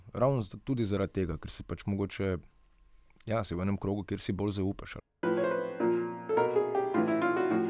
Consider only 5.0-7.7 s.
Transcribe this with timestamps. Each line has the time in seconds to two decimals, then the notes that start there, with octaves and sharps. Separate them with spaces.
5.23 A2 F3 B4
5.37 C#5
5.44 C5
5.51 B4
5.80 A#2 F3
6.29 A4
6.37 B2 A#4
6.56 G#4
6.75 G4
6.94 A2 E3 F4
7.08 E4
7.22 F4
7.36 F#4
7.50 A2 F3 F#4